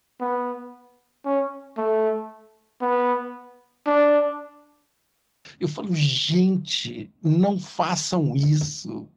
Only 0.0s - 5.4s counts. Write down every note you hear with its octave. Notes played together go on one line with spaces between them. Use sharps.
B3
C#4
A3
B3
D4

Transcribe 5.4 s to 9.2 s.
Eu falo, gente, não façam isso.